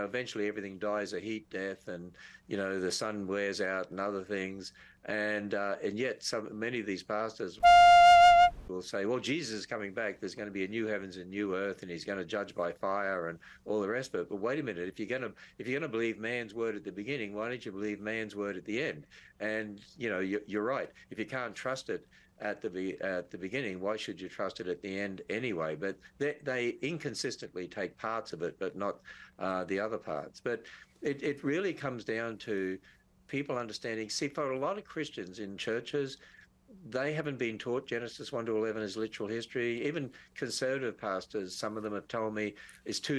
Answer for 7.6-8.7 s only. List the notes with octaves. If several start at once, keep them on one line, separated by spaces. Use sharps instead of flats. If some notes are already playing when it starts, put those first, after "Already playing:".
F5